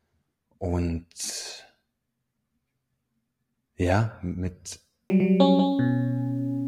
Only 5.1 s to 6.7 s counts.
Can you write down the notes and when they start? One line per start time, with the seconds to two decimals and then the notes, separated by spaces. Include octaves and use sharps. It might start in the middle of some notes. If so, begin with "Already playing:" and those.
Already playing: F#3 G3
5.20 F#3
5.40 C#4
5.59 C#4
5.79 B2